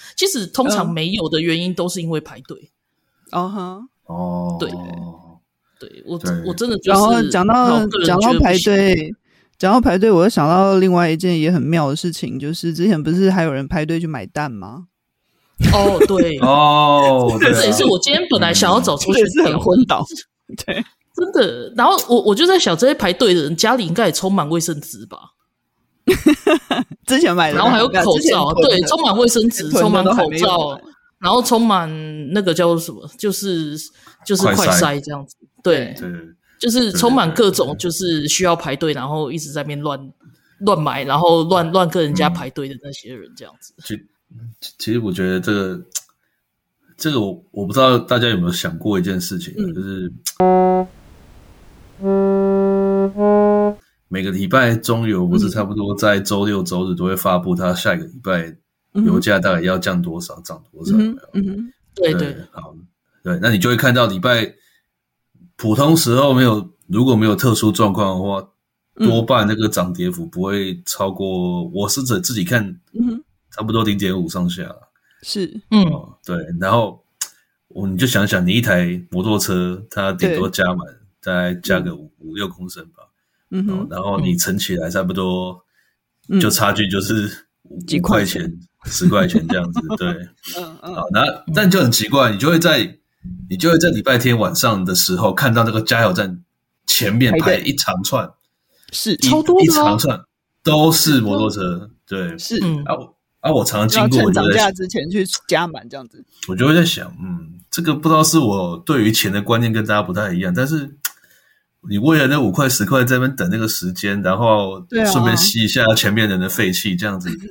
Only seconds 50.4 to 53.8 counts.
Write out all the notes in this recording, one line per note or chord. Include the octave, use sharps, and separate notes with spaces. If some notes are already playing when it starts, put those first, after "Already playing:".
Already playing: F#3
G3
G#3